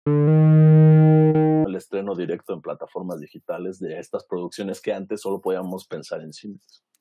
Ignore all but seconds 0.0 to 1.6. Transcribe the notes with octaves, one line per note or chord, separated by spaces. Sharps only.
D3
D#3
D#3